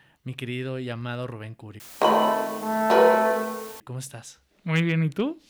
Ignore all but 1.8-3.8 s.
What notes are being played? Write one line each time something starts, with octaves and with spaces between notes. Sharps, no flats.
D#3 A3 C4 B5
A3
C4 A#4 B4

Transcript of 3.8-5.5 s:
¿Cómo estás? Muy bien, ¿y tú?